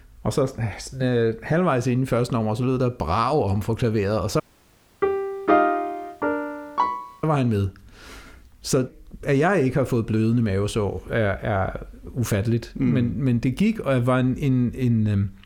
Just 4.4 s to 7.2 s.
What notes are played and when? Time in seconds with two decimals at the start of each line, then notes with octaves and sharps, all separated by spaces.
5.02 G4
5.48 D#4 F4 G4 D#5 F5
6.22 D4 A#4
6.78 B5 C#6